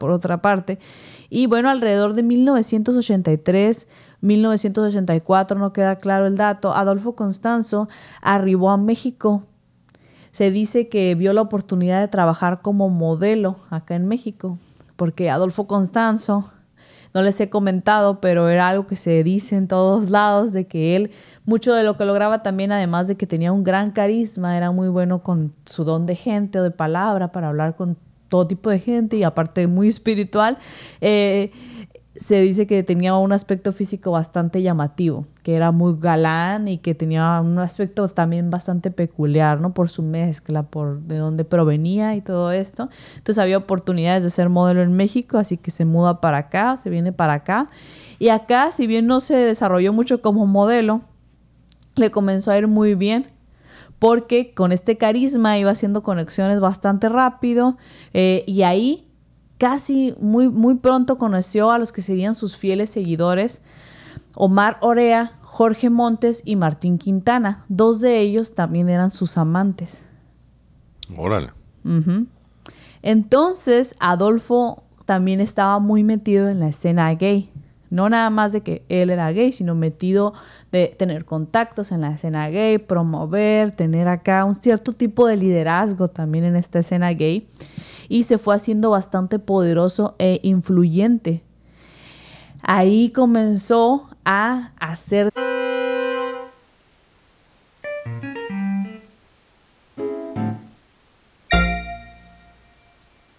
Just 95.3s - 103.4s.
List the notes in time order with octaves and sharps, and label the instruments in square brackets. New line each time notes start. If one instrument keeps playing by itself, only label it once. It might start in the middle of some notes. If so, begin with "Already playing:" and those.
[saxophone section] C4 B4
[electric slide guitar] D5
A#2
C#4
A#4
G3
A3
[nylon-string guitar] C4 C#4 E4 G#4
A2 D3 F3 G3 C4
[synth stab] A#1 F5 A#6 D7